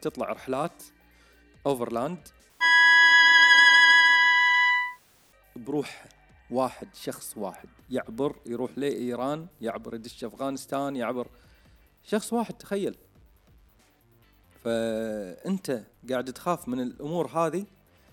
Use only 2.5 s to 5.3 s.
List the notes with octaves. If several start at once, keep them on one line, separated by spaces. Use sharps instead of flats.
B5 G#6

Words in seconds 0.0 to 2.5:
تطلع رحلات أوفرلاند